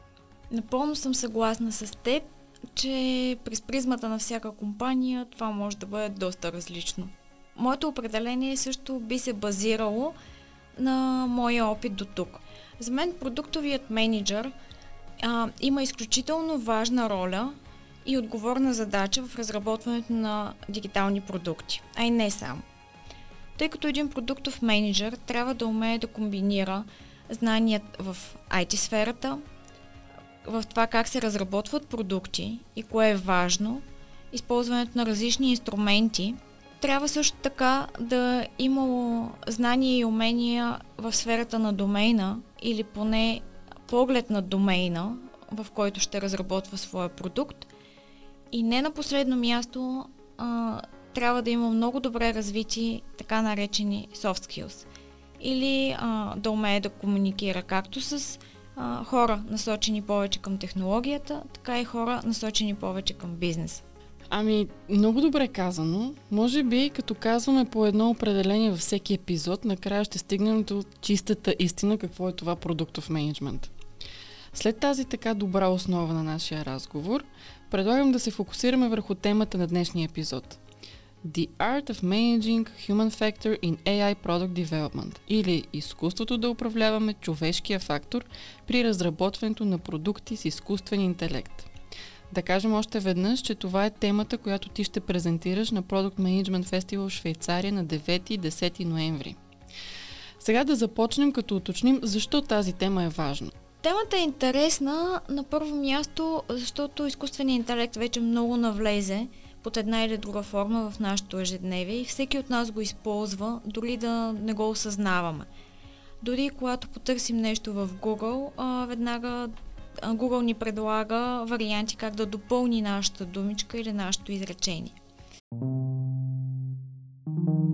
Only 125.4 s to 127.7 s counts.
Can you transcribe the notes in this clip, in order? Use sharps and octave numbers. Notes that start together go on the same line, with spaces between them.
A#2
C3
D#3
F3
D#3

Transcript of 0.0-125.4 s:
Напълно съм съгласна с теб, че през призмата на всяка компания това може да бъде доста различно. Моето определение също би се базирало на моя опит до тук. За мен продуктовият менеджер а, има изключително важна роля и отговорна задача в разработването на дигитални продукти, а и не само. Тъй като един продуктов менеджер трябва да умее да комбинира знаният в IT сферата, в това как се разработват продукти и кое е важно, използването на различни инструменти, трябва също така да има знания и умения в сферата на домейна или поне поглед на домейна, в който ще разработва своя продукт. И не на последно място а, трябва да има много добре развити така наречени soft skills. Или а, да умее да комуникира както с а, хора насочени повече към технологията, така и хора насочени повече към бизнеса. Ами, много добре казано. Може би, като казваме по едно определение във всеки епизод, накрая ще стигнем до чистата истина, какво е това продуктов менеджмент. След тази така добра основа на нашия разговор, предлагам да се фокусираме върху темата на днешния епизод. The Art of Managing Human Factor in AI Product Development или изкуството да управляваме човешкия фактор при разработването на продукти с изкуствен интелект. Да кажем още веднъж, че това е темата, която ти ще презентираш на Product Management Festival в Швейцария на 9 и 10 ноември. Сега да започнем като уточним защо тази тема е важна. Темата е интересна на първо място, защото изкуственият интелект вече много навлезе под една или друга форма в нашето ежедневие и всеки от нас го използва, дори да не го осъзнаваме. Дори когато потърсим нещо в Google, веднага Google ни предлага варианти как да допълни нашата думичка или нашето изречение.